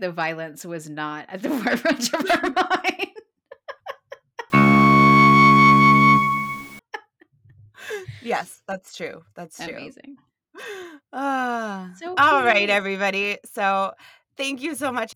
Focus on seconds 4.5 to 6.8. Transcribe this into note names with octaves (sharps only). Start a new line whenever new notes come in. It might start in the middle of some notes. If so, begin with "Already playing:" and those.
C#2 C#6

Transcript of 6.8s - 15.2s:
Yes, that's true. That's true. Amazing. Ah, So all right, everybody. So, thank you so much